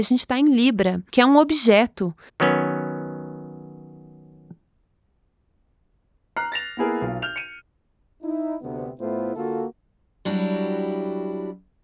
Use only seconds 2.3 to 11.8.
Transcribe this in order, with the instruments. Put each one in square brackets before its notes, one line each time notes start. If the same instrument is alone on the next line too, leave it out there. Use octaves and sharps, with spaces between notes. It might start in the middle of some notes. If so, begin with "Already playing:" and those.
[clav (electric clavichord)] D#3 F#3 B3 C#4
[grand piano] A#5 F6 F#6 C7
A6 A#6 F7
A#3 B3 E4 G#4 A#4
B1 F4
F6 G6 F7
C#7 D#7
[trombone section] D#4 E4
D2 C3 B3
A2 A3 B3 E4 F4 C5
D3 A#3 F4 F#4 A4
[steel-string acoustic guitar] F#3 G3 D4 E4 F#4 G4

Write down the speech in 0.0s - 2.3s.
gente está em Libra, que é um objeto,